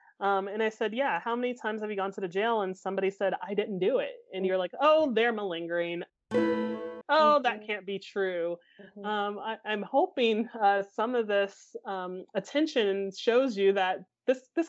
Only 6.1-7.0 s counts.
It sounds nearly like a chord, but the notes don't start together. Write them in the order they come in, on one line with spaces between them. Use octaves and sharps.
A3 B4 E4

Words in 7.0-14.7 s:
Oh, mm-hmm. that can't be true. Mm-hmm. Um, I, am hoping uh, some of this um, attention shows you that this this